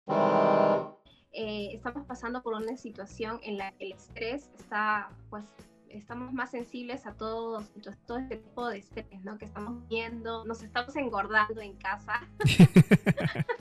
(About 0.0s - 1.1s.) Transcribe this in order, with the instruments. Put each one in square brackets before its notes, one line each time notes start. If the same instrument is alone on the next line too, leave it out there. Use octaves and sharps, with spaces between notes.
[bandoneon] C3 D#3 E3 G3 G#3 C4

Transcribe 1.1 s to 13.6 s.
eh, estamos pasando por una situación en la que el estrés está, pues, estamos más sensibles a todos, todo este tipo de estrés, ¿no? Que estamos viendo, nos estamos engordando en casa,